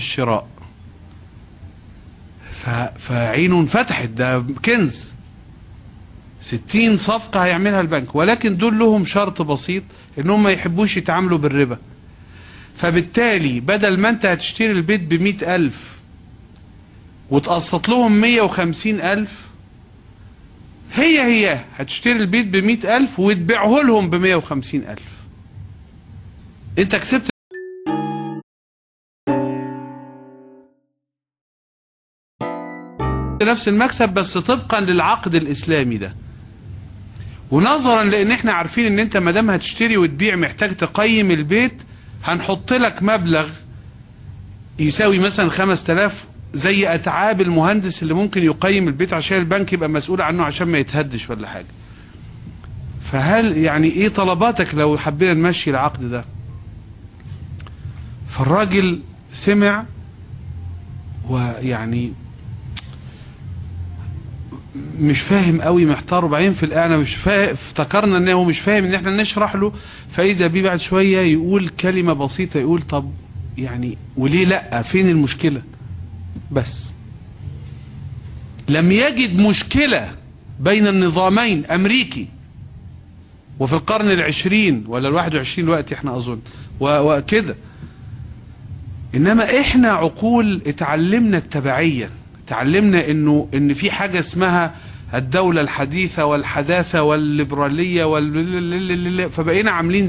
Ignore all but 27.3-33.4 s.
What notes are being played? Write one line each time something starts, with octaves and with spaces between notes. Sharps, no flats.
F#4 A6
D3 G#3 D#4 E4 A#4 G#5
C3 C#4 D4 A5
F3 B3 D4 E5 B6
C2 C3 A3 D#4 G4 A4 D5 D#5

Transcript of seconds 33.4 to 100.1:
نفس المكسب بس طبقا للعقد الإسلامي ده. ونظرا لأن إحنا عارفين إن انت ما دام هتشتري وتبيع محتاج تقيم البيت هنحط لك مبلغ يساوي مثلا 5000 زي أتعاب المهندس اللي ممكن يقيم البيت عشان البنك يبقى مسؤول عنه عشان ما يتهدش ولا حاجة. فهل يعني إيه طلباتك لو حبينا نمشي العقد ده؟ فالراجل سمع ويعني مش فاهم قوي محتار وبعدين في الاعلى مش فاهم افتكرنا إن هو مش فاهم إن إحنا نشرح له فإذا بيه بعد شوية يقول كلمة بسيطة يقول طب يعني وليه لأ؟ فين المشكلة؟ بس. لم يجد مشكلة بين النظامين أمريكي وفي القرن العشرين ولا الواحد وعشرين الوقت إحنا أظن وكده. إنما إحنا عقول اتعلمنا التبعية. تعلمنا انه ان في حاجة اسمها الدولة الحديثة والحداثة والليبرالية وال فبقينا عاملين